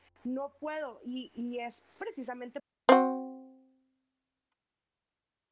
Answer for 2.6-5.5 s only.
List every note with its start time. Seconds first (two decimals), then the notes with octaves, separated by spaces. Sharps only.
2.89 C4 F#4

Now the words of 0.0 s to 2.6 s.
no puedo. Y, y es precisamente